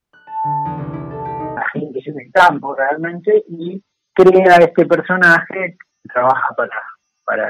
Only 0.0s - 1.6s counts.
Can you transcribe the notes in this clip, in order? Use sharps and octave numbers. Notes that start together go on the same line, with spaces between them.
F#6
A5
D3
E2
C2
E4
A4
G4
D#4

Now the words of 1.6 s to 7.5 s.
agentes en el campo realmente, y crea este personaje que trabaja para, para